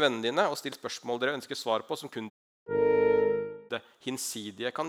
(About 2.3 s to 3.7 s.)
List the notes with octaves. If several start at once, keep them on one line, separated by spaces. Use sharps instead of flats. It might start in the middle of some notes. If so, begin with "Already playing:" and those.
G#1 A4 A#4